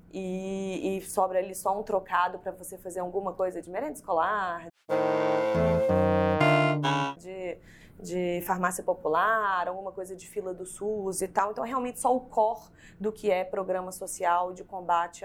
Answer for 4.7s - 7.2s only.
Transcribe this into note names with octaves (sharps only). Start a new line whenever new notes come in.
A2 D#3 C5
E2 A3
F#2 D#3
D3 F4 E5
C#3 B5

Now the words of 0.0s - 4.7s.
e, e, sobra ali só um trocado para você fazer alguma coisa de merenda escolar,